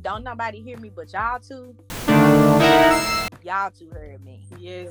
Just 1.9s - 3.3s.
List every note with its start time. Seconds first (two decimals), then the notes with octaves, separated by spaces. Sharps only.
2.08 D3 D#3 A3 D4
2.59 D#4 E4 A#4 E5 F#5 A#5
2.91 E6 C7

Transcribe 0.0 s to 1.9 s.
don't nobody hear me but y'all two